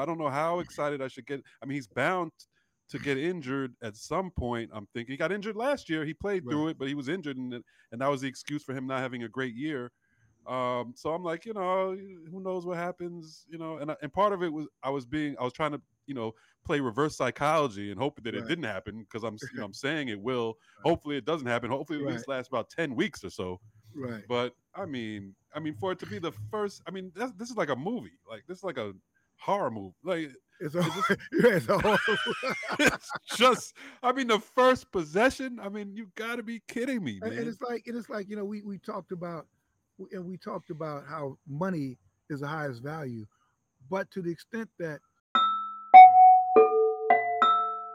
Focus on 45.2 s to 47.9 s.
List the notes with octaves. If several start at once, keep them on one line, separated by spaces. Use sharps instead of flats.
E6
F#5
A4
F5
E6